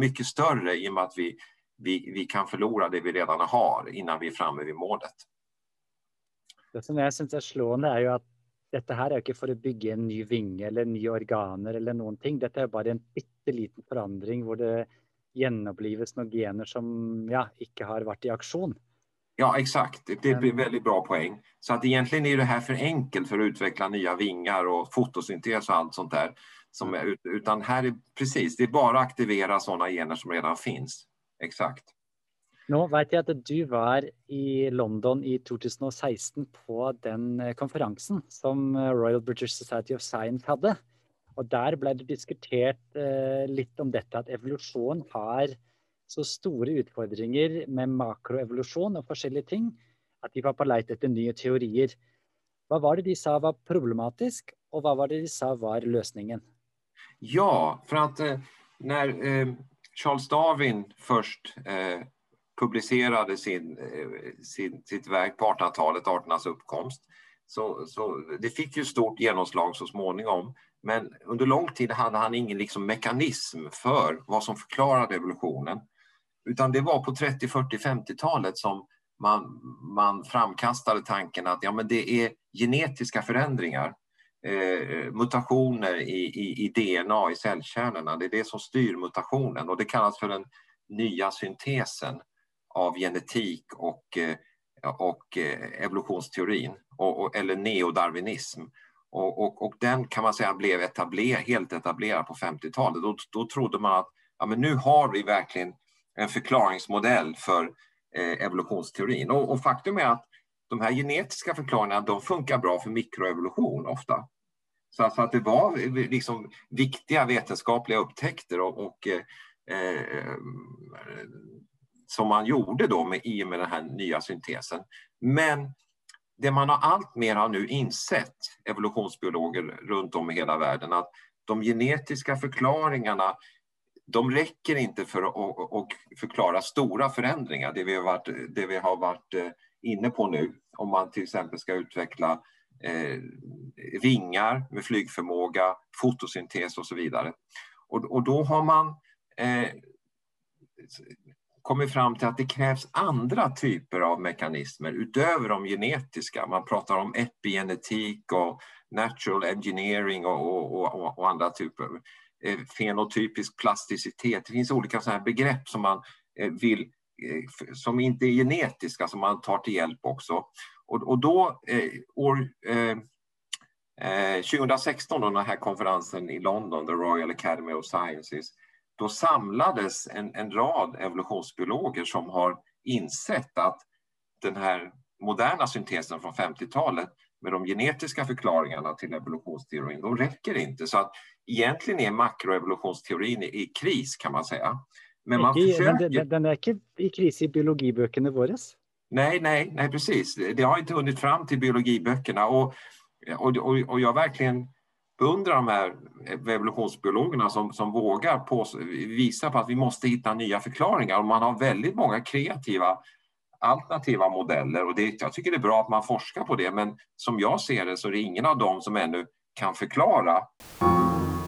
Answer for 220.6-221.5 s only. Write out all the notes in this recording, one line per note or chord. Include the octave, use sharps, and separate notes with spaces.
F2 C#6
F2
D#3